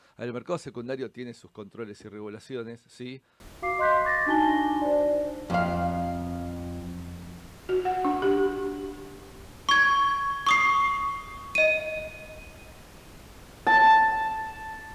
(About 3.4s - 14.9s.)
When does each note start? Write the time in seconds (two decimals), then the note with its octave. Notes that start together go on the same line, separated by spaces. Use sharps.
3.62 F#4 F5 D6 C7
3.79 D#5 C6 F#6 G6 B6
4.03 C#6 D6 A6 A#6
4.26 D4 D#4 F#4 G#5 A5 G7
4.82 C5 D5
5.50 F2 F5
7.69 F#4
7.85 F#5
8.05 D4
8.22 G4
9.69 C#6 G#6
10.47 C#6 D#6 C7
11.55 D#5 D#7
13.67 A5